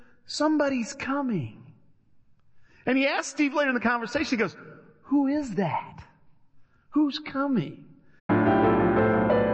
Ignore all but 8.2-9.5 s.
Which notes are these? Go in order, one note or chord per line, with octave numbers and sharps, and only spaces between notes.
A2 D4 F4
B1 E4 G4
B1 F4 A4
F3
A2 A4 C5
B1
B4 D5